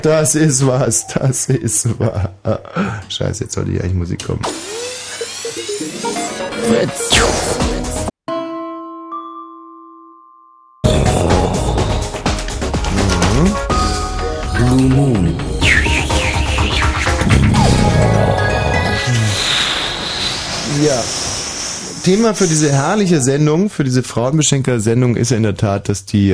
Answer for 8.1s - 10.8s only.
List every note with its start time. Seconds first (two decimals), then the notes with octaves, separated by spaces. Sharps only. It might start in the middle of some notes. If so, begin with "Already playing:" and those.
8.28 E4 C6
9.12 D6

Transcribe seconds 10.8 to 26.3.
Blue Moon. Ja. Thema für diese herrliche Sendung, für diese Frauenbeschenker-Sendung ist ja in der Tat, dass die